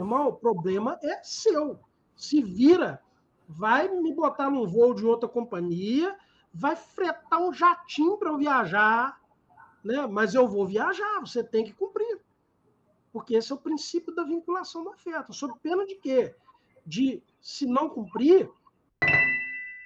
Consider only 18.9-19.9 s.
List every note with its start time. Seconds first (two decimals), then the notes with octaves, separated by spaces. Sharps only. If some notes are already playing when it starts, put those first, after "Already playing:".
19.02 B6
19.08 E7
19.13 B6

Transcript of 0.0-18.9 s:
irmão, o problema é seu. Se vira, vai me botar num voo de outra companhia, vai fretar um jatinho para eu viajar, né? Mas eu vou viajar, você tem que cumprir. Porque esse é o princípio da vinculação da oferta. Sob pena de quê? De, se não cumprir,